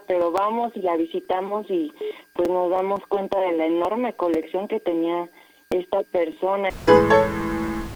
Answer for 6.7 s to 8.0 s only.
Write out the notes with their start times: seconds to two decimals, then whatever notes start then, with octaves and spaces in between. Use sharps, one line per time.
6.87 A2 E3 G#3 G#4 B4
7.10 A4 C#5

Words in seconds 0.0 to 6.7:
pero vamos y la visitamos y pues nos damos cuenta de la enorme colección que tenía esta persona.